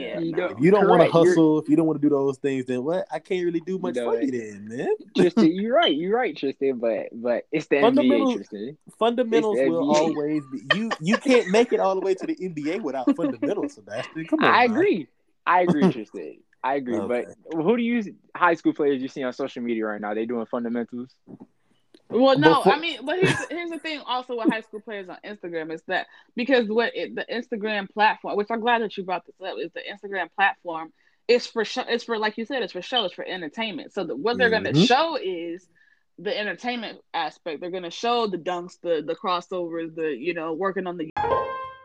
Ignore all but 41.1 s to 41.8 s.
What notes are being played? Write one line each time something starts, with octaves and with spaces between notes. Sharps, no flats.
G#5
A#4
C5